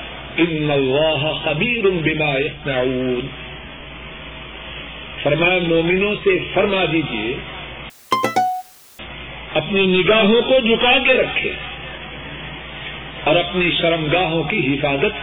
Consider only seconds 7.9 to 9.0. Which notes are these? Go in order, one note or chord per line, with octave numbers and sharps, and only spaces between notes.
C6
E5
F#5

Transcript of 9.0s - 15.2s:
اپنی نگاہوں کو جھکا کے رکھے اور اپنی شرمگاہوں کی حفاظت